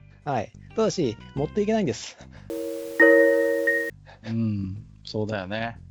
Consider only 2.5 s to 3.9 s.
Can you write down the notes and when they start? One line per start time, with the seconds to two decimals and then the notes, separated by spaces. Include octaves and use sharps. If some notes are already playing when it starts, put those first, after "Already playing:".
Already playing: E4 A#4 C#5
3.00 E4 A#4 C#5 A#6
3.67 A#6